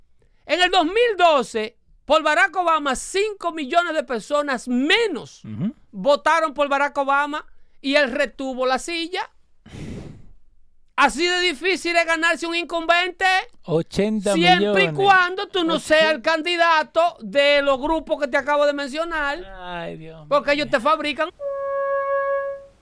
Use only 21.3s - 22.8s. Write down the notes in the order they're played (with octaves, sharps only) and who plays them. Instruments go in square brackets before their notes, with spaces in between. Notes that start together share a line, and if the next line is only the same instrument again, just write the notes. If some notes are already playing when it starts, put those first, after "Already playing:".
[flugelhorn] C#5